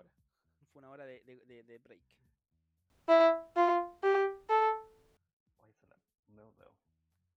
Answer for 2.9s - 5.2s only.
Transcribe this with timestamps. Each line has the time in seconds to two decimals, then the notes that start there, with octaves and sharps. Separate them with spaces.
3.09 E4
3.56 F4
4.03 G4
4.50 A4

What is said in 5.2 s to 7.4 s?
La. No veo.